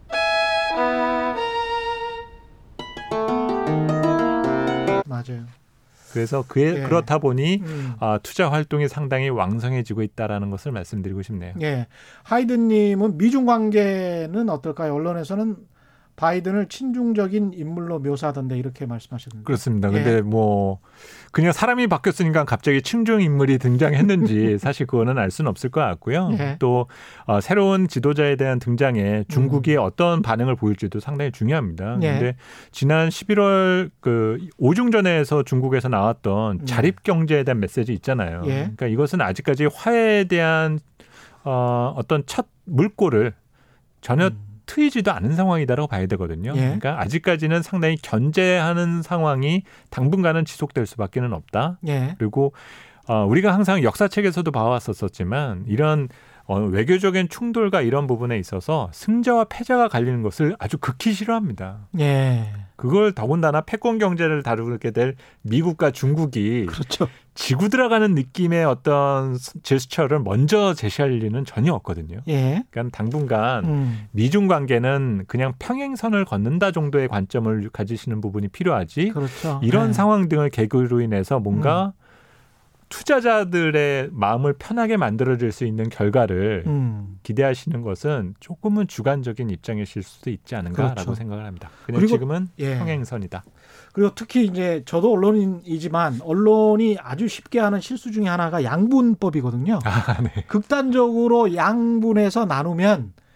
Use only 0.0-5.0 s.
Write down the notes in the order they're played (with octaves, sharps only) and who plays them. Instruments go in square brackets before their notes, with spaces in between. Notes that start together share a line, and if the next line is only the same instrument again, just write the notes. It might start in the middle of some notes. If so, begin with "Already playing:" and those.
[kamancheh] E5 G#5
B3 E4
A#4 A#5
[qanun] B5
G#5
A3
B3
G4
D#3
D#5
E4
A#3
C3
F#5
G3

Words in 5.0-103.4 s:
맞아요. 그래서 그에 예. 그렇다 보니 음. 아, 투자 활동이 상당히 왕성해지고 있다라는 것을 말씀드리고 싶네요. 예. 하이든님은 미중 관계는 어떨까요? 언론에서는 바이든을 친중적인 인물로 묘사하던데 이렇게 말씀하셨는데. 그렇습니다. 근데 예. 뭐 그냥 사람이 바뀌었으니까 갑자기 친중 인물이 등장했는지 사실 그거는 알 수는 없을 것 같고요. 예. 또 어, 새로운 지도자에 대한 등장에 중국이 음. 어떤 반응을 보일지도 상당히 중요합니다. 예. 근데 지난 11월 그 오중전에서 중국에서 나왔던 음. 자립 경제에 대한 메시지 있잖아요. 예. 그러니까 이것은 아직까지 화해에 대한 어, 어떤 첫 물꼬를 전혀 음. 트이지도 않은 상황이다라고 봐야 되거든요. 예. 그러니까 아직까지는 상당히 견제하는 상황이 당분간은 지속될 수밖에는 없다. 예. 그리고 어, 우리가 항상 역사책에서도 봐왔었었지만 이런 어, 외교적인 충돌과 이런 부분에 있어서 승자와 패자가 갈리는 것을 아주 극히 싫어합니다. 예. 그걸 더군다나 패권 경제를 다루게 될 미국과 중국이 그렇죠. 지구 들어가는 느낌의 어떤 제스처를 먼저 제시할 리는 전혀 없거든요. 예. 그러니까 당분간 음. 미중 관계는 그냥 평행선을 걷는다 정도의 관점을 가지시는 부분이 필요하지. 그렇죠. 이런 네. 상황 등을 계기로 인해서 뭔가 음. 투자자들의 마음을 편하게 만들어줄 수 있는 결과를 음. 기대하시는 것은 조금은 주관적인 입장이실 수도 있지 않은가라고 그렇죠. 생각을 합니다. 그냥 그리고, 지금은 예. 평행선이다. 그리고 특히 이제 저도 언론인이지만 언론이 아주 쉽게 하는 실수 중에 하나가 양분법이거든요. 아, 네. 극단적으로 양분해서 나누면